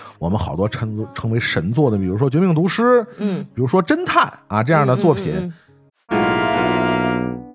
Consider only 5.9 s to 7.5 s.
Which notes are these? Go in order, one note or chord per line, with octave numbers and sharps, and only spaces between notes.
B1 A2 G#3 A#3 B3 F4 E5
B1 B3 D4